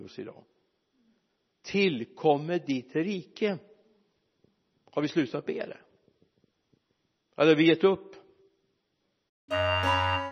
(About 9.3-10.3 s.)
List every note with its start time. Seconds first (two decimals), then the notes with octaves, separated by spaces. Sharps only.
9.51 F#2 D#5 A#5
9.83 C#4 B5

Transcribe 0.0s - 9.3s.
oss idag. Tillkommer ditt rike. Har vi slutat be det eller har vi gett upp?